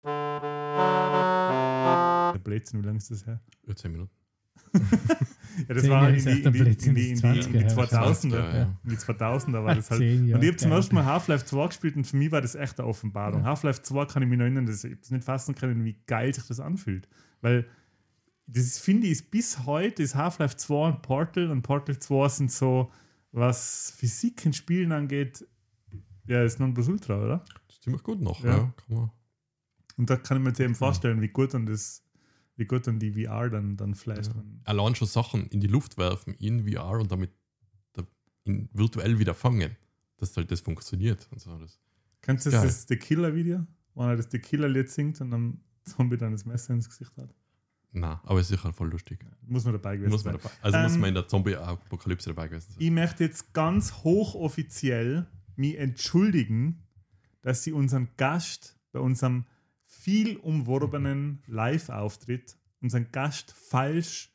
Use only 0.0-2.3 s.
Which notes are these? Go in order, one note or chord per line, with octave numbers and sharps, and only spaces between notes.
D3
D3
F#3
F#3
C3
F3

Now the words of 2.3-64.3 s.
ein Blödsinn, wie lange ist das her? Ja, zehn Minuten. Ja, das war in die, in die, in die, in das die, in die 20er, 2000er. ja, ja. In die 2000er war das halt. Und ich habe zum ersten Mal Half-Life 2 gespielt und für mich war das echt eine Offenbarung. Half-Life 2 kann ich mich noch erinnern, dass ich hab's nicht fassen können, wie geil sich das anfühlt. Weil das finde ich, ist bis heute ist Half-Life 2 und Portal und Portal 2 sind so, was Physik in Spielen angeht, ja, ist Nonplusultra, oder? Das ist ziemlich gut noch, Ja. ja. Kann man. Und da kann ich mir jetzt eben vorstellen, wie gut dann das, wie gut dann die VR dann, dann flasht. wenn- Allein schon Sachen in die Luft werfen in VR und damit da in virtuell wieder fangen. Dass halt das funktioniert und so. Das, Kennst du das, das The Killer-Video? Wo er das The Killer-Lied singt und dann Zombie dann das Messer ins Gesicht hat. na, aber es ist sicher voll lustig. Muss man dabei gewesen Muss man sein. dabei, also muss Ähm, man in der Zombie-Apokalypse dabei gewesen sein. Ich möchte jetzt ganz hochoffiziell mich entschuldigen dass sie unseren Gast bei unserem viel umworbenen Live-Auftritt, unseren Gast falsch